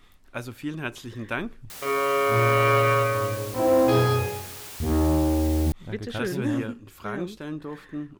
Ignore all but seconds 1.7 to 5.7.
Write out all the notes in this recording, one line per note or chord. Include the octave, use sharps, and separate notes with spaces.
C#3
A#2
G#2
C4 E4
F#2 B2 G#4
D#2